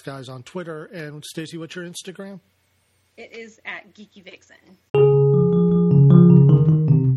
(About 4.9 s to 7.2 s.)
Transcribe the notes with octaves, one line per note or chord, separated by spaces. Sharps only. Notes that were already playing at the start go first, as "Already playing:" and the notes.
C#3 G#4
C#3
F3
F3
F3
C#3
F3
C#3
D#3
D#3
C3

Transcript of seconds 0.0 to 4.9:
Guys on Twitter. And Stacy, what's your Instagram? it is at Geeky Vixen.